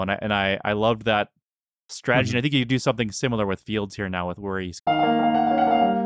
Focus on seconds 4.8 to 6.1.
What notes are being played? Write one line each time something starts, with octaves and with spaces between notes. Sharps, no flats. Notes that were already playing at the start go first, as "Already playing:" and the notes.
D#3 F5
F5
A#3
A#3 F5
A#3 F#5
F5
C#4
F#5
A#3 F5
G3 F5